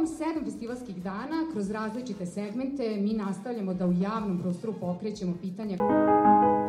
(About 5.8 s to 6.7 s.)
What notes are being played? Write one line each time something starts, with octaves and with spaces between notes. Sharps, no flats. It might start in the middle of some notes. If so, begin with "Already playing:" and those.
Already playing: G#3 B4
D#4
G#4
G#3
B4